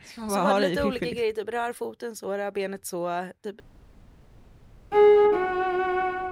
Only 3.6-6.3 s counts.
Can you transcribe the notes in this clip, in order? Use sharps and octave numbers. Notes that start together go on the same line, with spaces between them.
G#4
F#4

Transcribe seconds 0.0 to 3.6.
Så bara var det lite olika grejer, typ rör foten så, rör benet så, typ